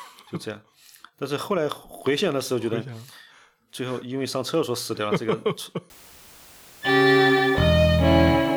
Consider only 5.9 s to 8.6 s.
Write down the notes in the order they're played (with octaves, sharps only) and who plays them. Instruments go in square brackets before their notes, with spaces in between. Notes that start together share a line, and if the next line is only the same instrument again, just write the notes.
[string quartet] C#3 G4 A6
[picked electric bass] E1 [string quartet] D#5
[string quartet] D3 C#4 E4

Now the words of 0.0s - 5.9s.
就这样。但是后来回想的时候，觉得。最后因为上厕所死掉了，这个